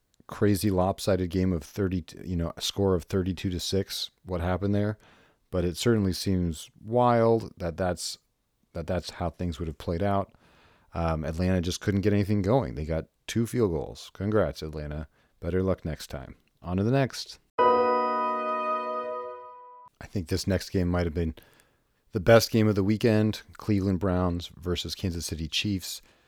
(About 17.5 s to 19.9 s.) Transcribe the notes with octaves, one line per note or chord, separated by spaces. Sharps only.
A#3 D4 F#4 B4 D#5 B5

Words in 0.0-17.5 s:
crazy lopsided game of 30, you know, a score of 32 to 6, what happened there. But it certainly seems wild that that's that that's how things would have played out. Um, Atlanta just couldn't get anything going. They got two field goals. Congrats, Atlanta. Better luck next time. On to the next.